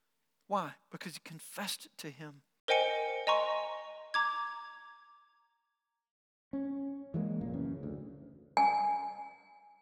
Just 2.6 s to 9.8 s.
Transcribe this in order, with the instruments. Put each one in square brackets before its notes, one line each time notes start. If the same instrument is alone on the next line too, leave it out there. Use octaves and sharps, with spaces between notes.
[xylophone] A#4 C5 D#5 G5 G#5 C#7
D#5 G#5 A#5 C6 C#6
A#5 D6 G#6
[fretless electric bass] C#4
E3 G#3 A#3
F1 A#2 A#3
F#2 C#3 E3
D2
[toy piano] G#5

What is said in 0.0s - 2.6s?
Why? Because he confessed it to him